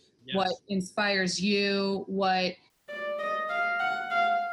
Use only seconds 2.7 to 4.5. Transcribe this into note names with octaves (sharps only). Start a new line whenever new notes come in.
D5
D#5
F5
F#5
F5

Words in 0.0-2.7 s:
yes. what inspires you what